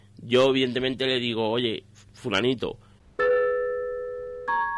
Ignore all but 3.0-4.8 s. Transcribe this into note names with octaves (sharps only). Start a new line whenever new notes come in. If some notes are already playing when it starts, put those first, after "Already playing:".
G#4 B4 E6 A6
A#5 C#6 G#6